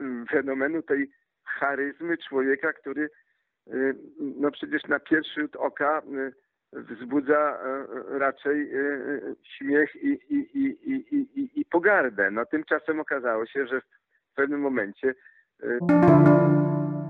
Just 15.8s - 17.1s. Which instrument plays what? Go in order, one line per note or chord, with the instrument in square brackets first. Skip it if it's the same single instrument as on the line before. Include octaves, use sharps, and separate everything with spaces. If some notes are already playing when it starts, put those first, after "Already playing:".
Already playing: [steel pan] F3
D4
F4
D3 E4
D4